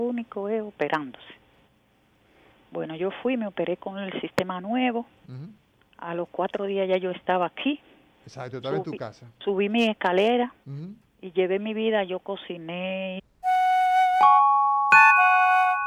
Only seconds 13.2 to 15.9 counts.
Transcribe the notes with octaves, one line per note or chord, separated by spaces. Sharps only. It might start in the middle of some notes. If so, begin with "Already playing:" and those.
F#5
G#5 C#6
A5 C#6 F#6 D#7
F#5